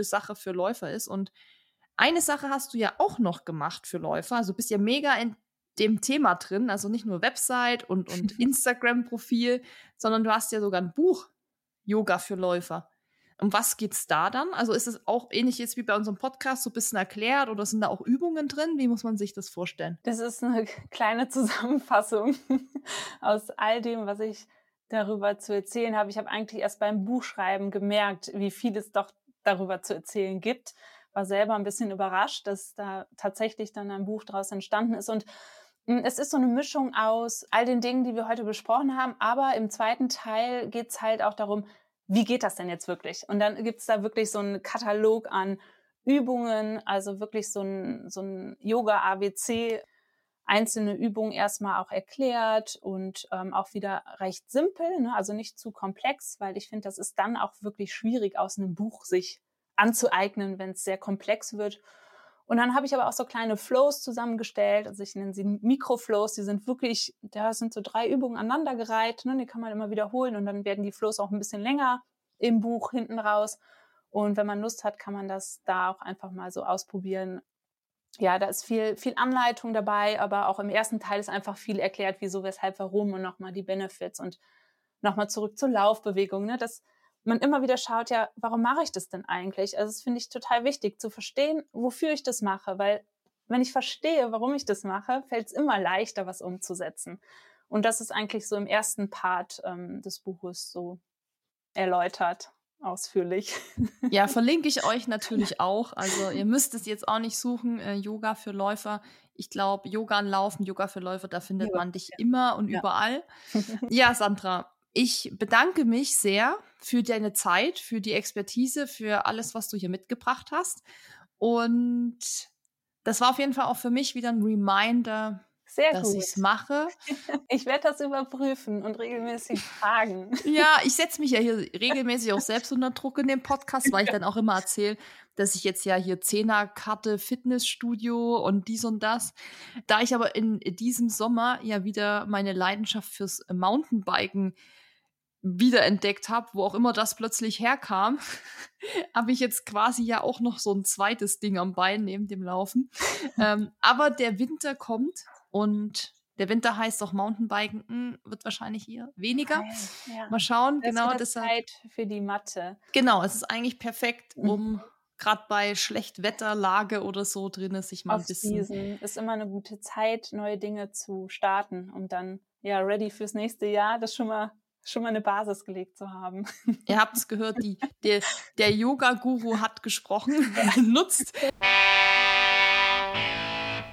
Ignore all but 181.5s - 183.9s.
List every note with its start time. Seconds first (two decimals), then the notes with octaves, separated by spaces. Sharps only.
181.64 G3 B3
183.15 A2 E3